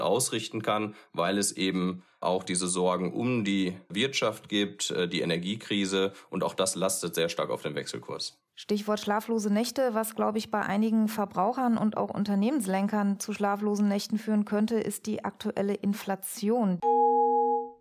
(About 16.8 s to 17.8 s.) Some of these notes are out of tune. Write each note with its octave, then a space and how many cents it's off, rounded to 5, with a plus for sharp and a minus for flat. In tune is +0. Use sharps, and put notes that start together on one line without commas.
B3 +35 A#4 +0 G#5 +0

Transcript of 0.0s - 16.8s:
ausrichten kann, weil es eben auch diese Sorgen um die Wirtschaft gibt, äh, die Energiekrise und auch das lastet sehr stark auf den Wechselkurs. Stichwort schlaflose Nächte, was glaube ich bei einigen Verbrauchern und auch Unternehmenslenkern zu schlaflosen Nächten führen könnte, ist die aktuelle Inflation.